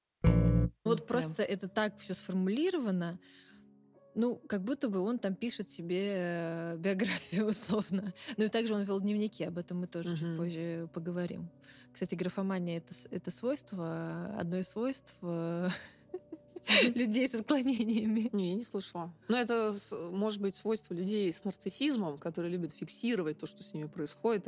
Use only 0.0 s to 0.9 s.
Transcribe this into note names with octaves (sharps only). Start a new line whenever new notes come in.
A#1 E3